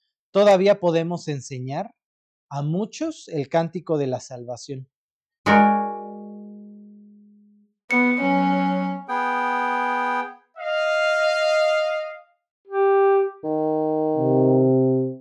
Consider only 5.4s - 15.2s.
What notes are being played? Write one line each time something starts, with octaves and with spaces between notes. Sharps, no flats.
G#3 F#4 A#4 C#5 D5
B3 C#7
F#3 C#4
B3 G#4 G5
D#5 F5
G4
D#3
C3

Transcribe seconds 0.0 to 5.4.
todavía podemos enseñar a muchos el cántico de la salvación.